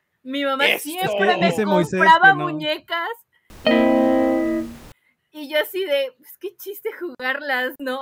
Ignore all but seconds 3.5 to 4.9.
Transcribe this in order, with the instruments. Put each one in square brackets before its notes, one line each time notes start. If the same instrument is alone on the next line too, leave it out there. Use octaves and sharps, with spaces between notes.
[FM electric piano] A#3 [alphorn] C4 [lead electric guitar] E4 D#5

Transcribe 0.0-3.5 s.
Mi mamá siempre me Moisés compraba que no. muñecas